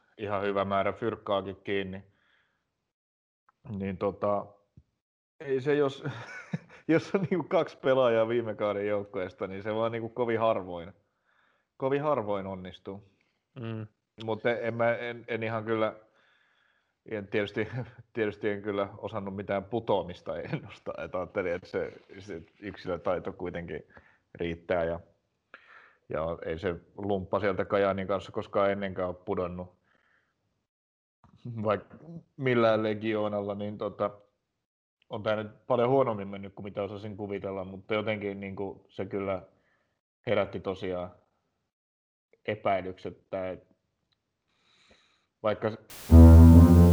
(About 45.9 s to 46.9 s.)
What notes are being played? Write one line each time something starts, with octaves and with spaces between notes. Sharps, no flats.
E2
F2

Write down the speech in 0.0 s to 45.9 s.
ihan hyvä määrä fyrkkaakin kiinni. Niin tota, ei se, jos, jos on niin kaksi pelaajaa viime kauden joukkueesta, niin se vaan niin kuin kovin harvoin, kovin harvoin onnistuu. Mm. Mutta en, en, en, en, ihan kyllä, en tietysti, tietysti en kyllä osannut mitään putoamista ennustaa, että ajattelin, että se, se yksilötaito kuitenkin riittää ja, ja ei se lumppa sieltä Kajaanin kanssa koskaan ennenkään ole pudonnut vaikka millään legioonalla, niin tota, on tämä nyt paljon huonommin mennyt kuin mitä osasin kuvitella, mutta jotenkin niin kuin se kyllä herätti tosiaan epäilykset, että vaikka,